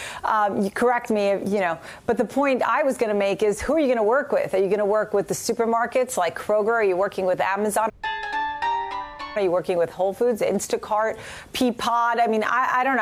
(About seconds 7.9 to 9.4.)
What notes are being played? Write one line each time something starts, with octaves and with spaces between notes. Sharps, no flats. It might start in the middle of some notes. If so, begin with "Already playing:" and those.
G#4 A5
G#5
D4 A5
G4 A#5
D4 B5
D4 C#6